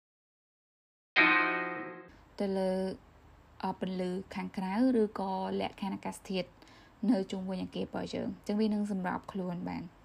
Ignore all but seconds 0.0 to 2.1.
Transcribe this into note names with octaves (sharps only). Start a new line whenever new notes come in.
F3 D#4 E4 F#4 C5 D#5